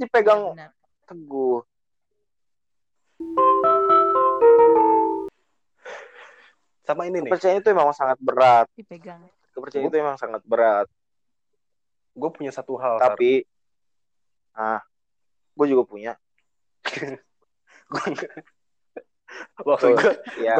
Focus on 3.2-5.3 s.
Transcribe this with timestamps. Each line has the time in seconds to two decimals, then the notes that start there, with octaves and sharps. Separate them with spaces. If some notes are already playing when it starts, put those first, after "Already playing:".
Already playing: E4
3.37 G4 C5 C6
3.63 G4 E5 E6
3.89 F4 E5 E6
4.15 C5 C6
4.41 E4 A#4 A#5
4.59 A#4 A#5
4.67 E4
4.75 A4 A5
4.93 G4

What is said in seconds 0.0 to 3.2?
dipegang benar teguh.